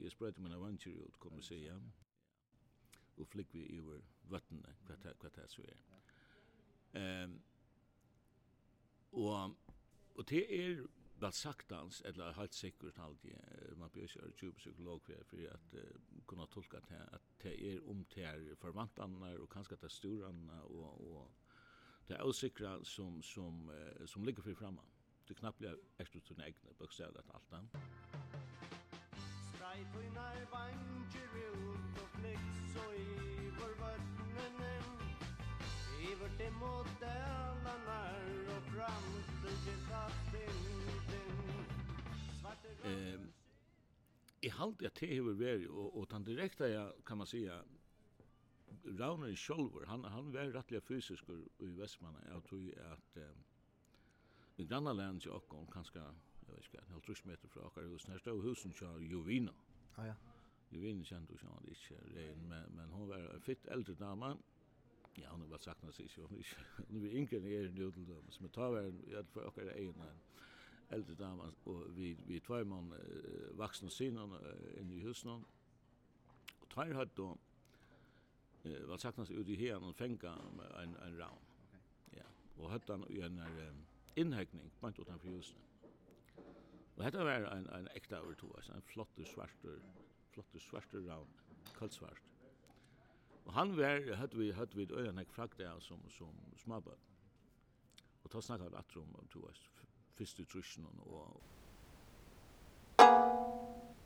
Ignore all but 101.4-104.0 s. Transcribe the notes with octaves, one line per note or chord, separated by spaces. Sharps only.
A#3 B3 G#4